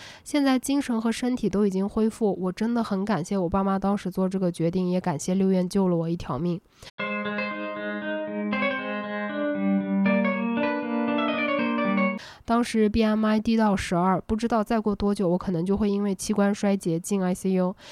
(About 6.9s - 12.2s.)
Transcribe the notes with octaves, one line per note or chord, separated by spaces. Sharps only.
G#3 C5
G#3
C5
D#4
G#3
D#4
G#3
C4 C5
C#5
C5
G#3
G#3
D4
G3
G3
A#3 D5
C#5
A#3
D4
B4
A#3
D4
E5
D#5
D4 D5
C#5
A#3 C5
D5
G3
C#5